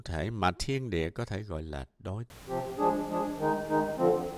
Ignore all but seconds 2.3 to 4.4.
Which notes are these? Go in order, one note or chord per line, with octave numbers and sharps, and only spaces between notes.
C3 F3 C4 G4
F3 G#3 D4 G#4
F3 G#3 D4 G#4
D#3 G#3 D#4
D#3 G#3 D#4
D3 F3 C4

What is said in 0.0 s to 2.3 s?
thể, mà thiên địa có thể gọi là đối